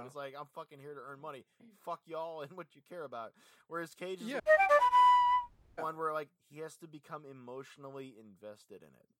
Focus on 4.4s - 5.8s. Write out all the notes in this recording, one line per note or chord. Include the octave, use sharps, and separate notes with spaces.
D#5
G5
D5
B5
B5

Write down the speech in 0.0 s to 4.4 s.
It's like I'm fucking here to earn money. Fuck y'all and what you care about. Whereas Cage is Yeah.